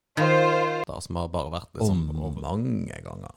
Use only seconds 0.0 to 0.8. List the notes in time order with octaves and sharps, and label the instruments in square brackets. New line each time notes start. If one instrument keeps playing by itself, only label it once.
[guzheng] D#3 [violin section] F4 C5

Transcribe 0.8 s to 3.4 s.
da, som har bare vært liksom Og mange ganger.